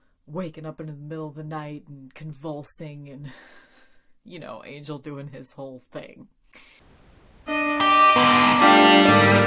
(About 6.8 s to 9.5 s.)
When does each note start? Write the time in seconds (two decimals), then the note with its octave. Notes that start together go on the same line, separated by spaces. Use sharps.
7.47 D4 D#5
7.81 G4 D#5 D6
8.16 G#2 D3 B3
8.62 G3 A3 D4 F4 G4 F5 G5
9.08 G#2 D3 A#3 D5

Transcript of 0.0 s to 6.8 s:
waking up in the middle of the night and convulsing and you know angel doing his whole thing